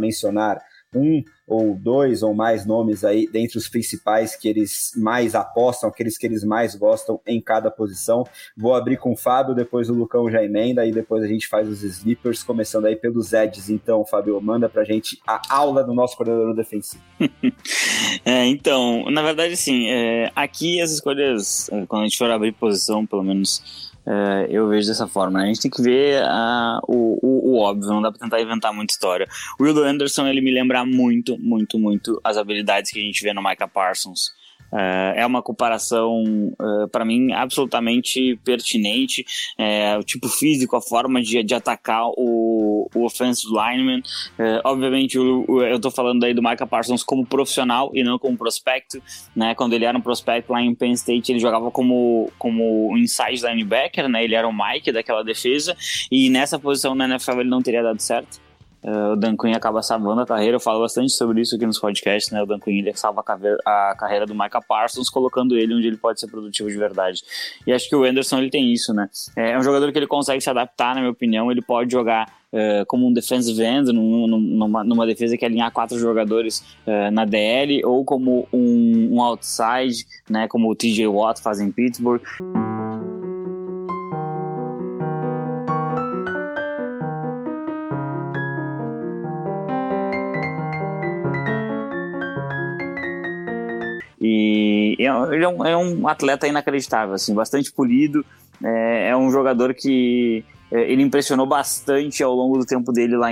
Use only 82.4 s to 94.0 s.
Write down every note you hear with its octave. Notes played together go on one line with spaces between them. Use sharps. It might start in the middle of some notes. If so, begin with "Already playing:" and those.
Already playing: F#3
A2
A3
F#3
F#3
F#3
F#3
F#3 C6
D#3
F#3
B3
F#3
D#3
B3
B3
D#3 C#6
B3
E6
F#3
F#6
D4
D4 G6
B3
D#3
B3
D#4
D#4
C#3
F3
C#3 G#6
D#4
A#3
F3
D#3
G3
C4
G3
C4 C7
D#3 B6
C7
D#3
C7
G3
F3 B6
C#3
B6
A3 A#6
C#4
F3 A6
C#4
G6
C#3
G#6
F3
C#4 C7
B6
F3 A#6
F3 A#6
A#3 A#6
F3 A#6
A6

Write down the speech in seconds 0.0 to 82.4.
mencionar um ou dois ou mais nomes aí dentre os principais que eles mais apostam, aqueles que eles mais gostam em cada posição. Vou abrir com o Fábio, depois o Lucão já emenda e depois a gente faz os sleepers, começando aí pelos Eds. Então, Fábio, manda pra gente a aula do nosso coordenador defensivo. é, então, na verdade, assim, é, aqui as escolhas, é, quando a gente for abrir posição, pelo menos é, eu vejo dessa forma. Né? A gente tem que ver uh, o, o, o, óbvio, não dá pra tentar inventar muita história. O Will Anderson, ele me lembra muito, muito, muito as habilidades que a gente vê no Micah Parsons. Uh, é uma comparação, é, para mim, absolutamente pertinente. Uh, o tipo físico, a forma de, de atacar o, o offensive lineman. obviamente, eu, eu tô falando aí do Micah Parsons como profissional e não como prospecto. Né? Quando ele era um prospecto lá em Penn State, ele jogava como, como inside linebacker, né? ele era o Mike daquela defesa. E nessa posição na NFL ele não teria dado certo. Uh, o Dan Quinn acaba salvando a carreira. Eu falo bastante sobre isso aqui nos podcasts, né? O Dan Quinn ele salva a, carreira do Micah Parsons, colocando ele onde ele pode ser produtivo de verdade. E acho que o Anderson ele tem isso, né? É, é um jogador que ele consegue se adaptar, na minha opinião. Ele pode jogar uh, como um defensive end, num, numa, numa, defesa que alinhar quatro jogadores uh, na DL, ou como um, um, outside, né? Como o TJ Watt faz em Pittsburgh.